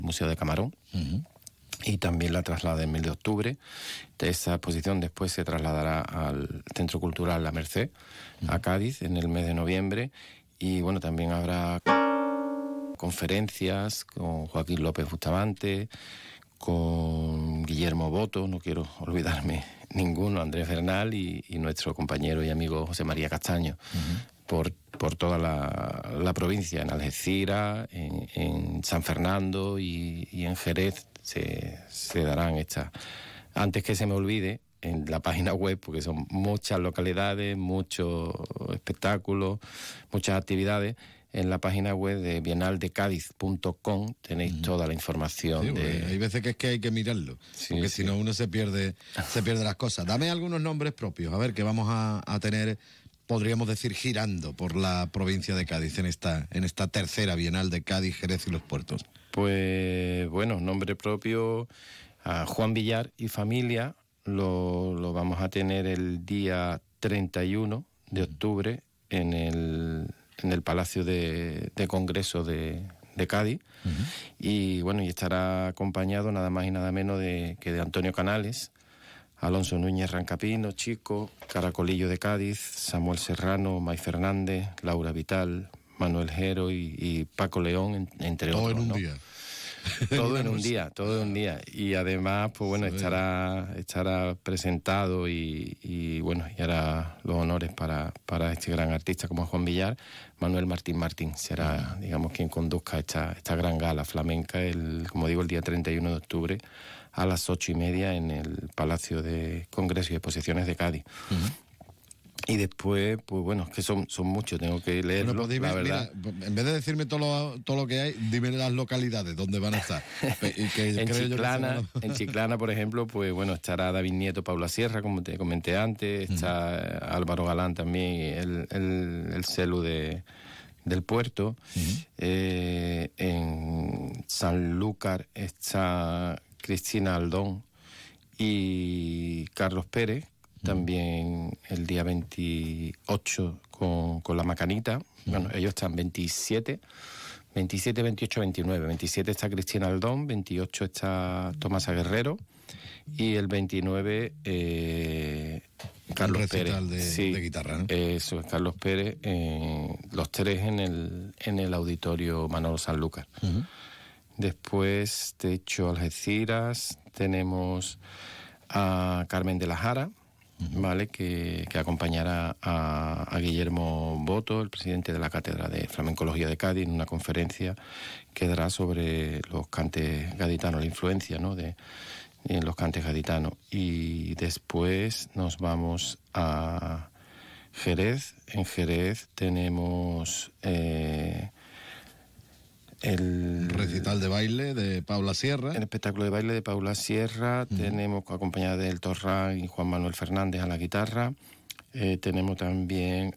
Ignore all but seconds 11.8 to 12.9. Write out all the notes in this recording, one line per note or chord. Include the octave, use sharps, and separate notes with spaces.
C#4 D4 A#4